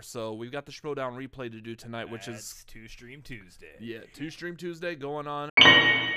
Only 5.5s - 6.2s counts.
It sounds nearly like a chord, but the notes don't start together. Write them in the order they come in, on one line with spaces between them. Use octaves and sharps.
C#7 F#7 A#6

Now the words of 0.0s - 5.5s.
So we've got the Schmodown replay to do tonight, which is two stream Tuesday. yeah, two stream Tuesday going on.